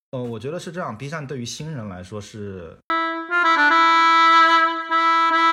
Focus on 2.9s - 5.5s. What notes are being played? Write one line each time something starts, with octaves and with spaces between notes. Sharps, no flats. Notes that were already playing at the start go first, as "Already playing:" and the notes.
Already playing: E4
F4
E4
D4
E4
E4
E4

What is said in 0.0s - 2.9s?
呃，我觉得是这样，B 站对于新人来说是。